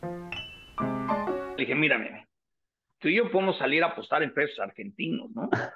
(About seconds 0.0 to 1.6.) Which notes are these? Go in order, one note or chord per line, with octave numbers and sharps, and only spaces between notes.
F3
E7 F#7
C3 G#3 D6
G#3 D5 D#5 A5 C6
C#4 F#4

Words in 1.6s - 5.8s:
Le dije, mírame, tú y yo podemos salir a apostar en pesos argentinos, ¿no?